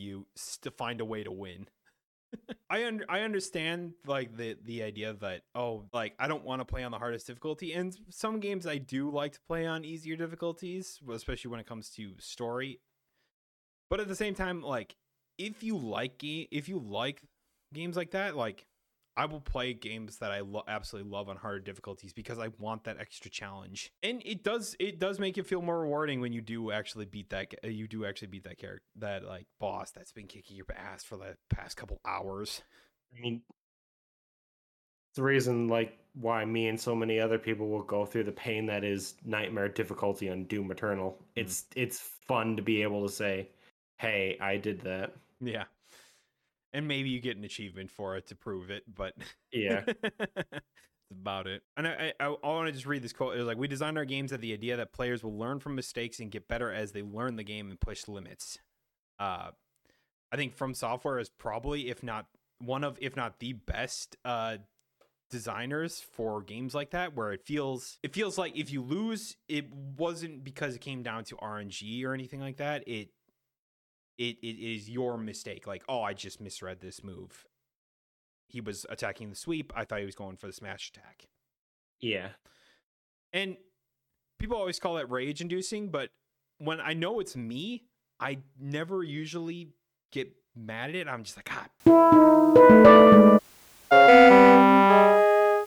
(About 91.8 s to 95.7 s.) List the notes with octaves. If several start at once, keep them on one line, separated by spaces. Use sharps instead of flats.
E4
D#4
B4
A3
D5
G#3
C#3 C5 F5
B3 C4
G3
G#4 D#5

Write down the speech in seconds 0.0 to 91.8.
you to find a way to win. I un- I understand like the the idea that oh like I don't want to play on the hardest difficulty and some games I do like to play on easier difficulties especially when it comes to story. But at the same time like if you like if you like games like that like I will play games that I lo- absolutely love on harder difficulties because I want that extra challenge. And it does it does make it feel more rewarding when you do actually beat that uh, you do actually beat that character that like boss that's been kicking your ass for the past couple hours. I mean the reason like why me and so many other people will go through the pain that is nightmare difficulty on Doom Eternal. Mm. It's it's fun to be able to say, "Hey, I did that." Yeah and maybe you get an achievement for it to prove it but yeah. that's about it. And i i, I want to just read this quote it was like we designed our games at the idea that players will learn from mistakes and get better as they learn the game and push limits. Uh i think FromSoftware is probably if not one of if not the best uh designers for games like that where it feels it feels like if you lose it wasn't because it came down to RNG or anything like that. It it, it is your mistake. Like, oh, I just misread this move. He was attacking the sweep. I thought he was going for the smash attack. Yeah. And people always call it rage inducing, but when I know it's me, I never usually get mad at it. I'm just like, ah,